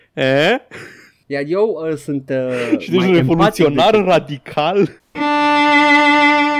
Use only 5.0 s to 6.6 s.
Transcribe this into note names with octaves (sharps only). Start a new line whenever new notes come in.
D4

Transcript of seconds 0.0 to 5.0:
E? Iar eu uh, sunt uh, Și deci mai revoluționar empatic radical.